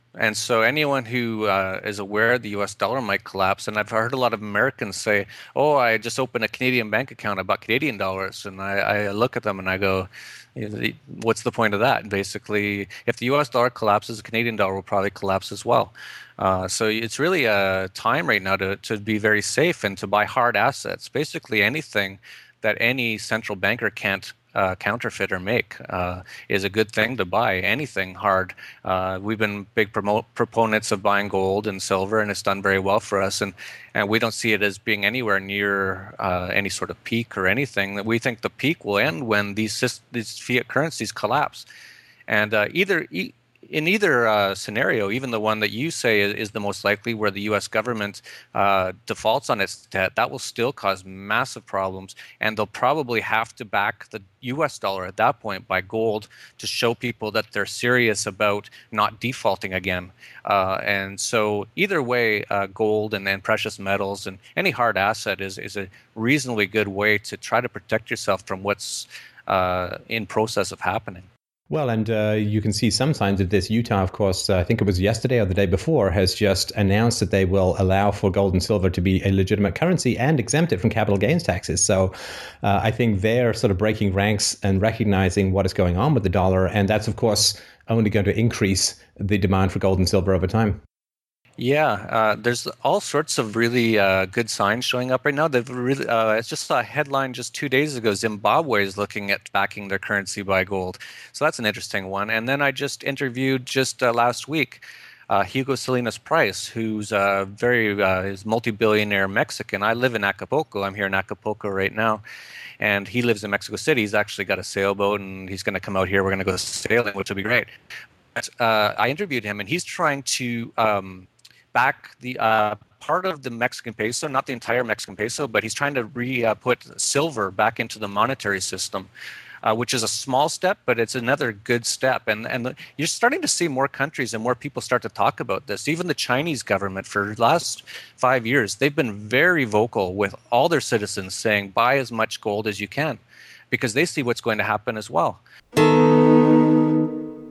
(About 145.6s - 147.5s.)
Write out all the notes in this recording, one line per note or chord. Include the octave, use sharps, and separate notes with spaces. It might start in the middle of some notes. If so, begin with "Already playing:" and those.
D#3 B3 D#4 A4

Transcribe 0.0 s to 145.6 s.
And so, anyone who uh, is aware the U.S. dollar might collapse, and I've heard a lot of Americans say, "Oh, I just opened a Canadian bank account. I bought Canadian dollars," and I, I look at them and I go, "What's the point of that?" And basically, if the U.S. dollar collapses, the Canadian dollar will probably collapse as well. Uh, so it's really a time right now to to be very safe and to buy hard assets. Basically, anything that any central banker can't uh, counterfeiter make uh, is a good thing to buy anything hard. Uh, we've been big proponents of buying gold and silver, and it's done very well for us. And and we don't see it as being anywhere near uh, any sort of peak or anything. That we think the peak will end when these these fiat currencies collapse. And uh, either e- in either uh, scenario, even the one that you say is, is, the most likely, where the U.S. government uh, defaults on its debt, that will still cause massive problems, and they'll probably have to back the U.S. dollar at that point by gold to show people that they're serious about not defaulting again. Uh, and so, either way, uh, gold and, and precious metals and any hard asset is is a reasonably good way to try to protect yourself from what's uh, in process of happening. Well, and uh, you can see some signs of this. Utah, of course, uh, I think it was yesterday or the day before, has just announced that they will allow for gold and silver to be a legitimate currency and exempt it from capital gains taxes. So uh, I think they're sort of breaking ranks and recognizing what is going on with the dollar. And that's, of course, only going to increase the demand for gold and silver over time. Yeah, uh, there's all sorts of really uh, good signs showing up right now. They've really, uh, I just saw a headline just two days ago. Zimbabwe is looking at backing their currency by gold, so that's an interesting one. And then I just interviewed just uh, last week uh, Hugo Salinas Price, who's a very uh, is multi-billionaire Mexican. I live in Acapulco. I'm here in Acapulco right now, and he lives in Mexico City. He's actually got a sailboat, and he's going to come out here. We're going to go sailing, which will be great. I interviewed him, and he's trying to. Um, back the uh, part of the Mexican peso, not the entire Mexican peso, but he's trying to re uh, put silver back into the monetary system. Uh, which is a small step, but it's another good step. And and the, you're starting to see more countries and more people start to talk about this. Even the Chinese government, for the last five years, they've been very vocal with all their citizens saying, buy as much gold as you can, because they see what's going to happen as well.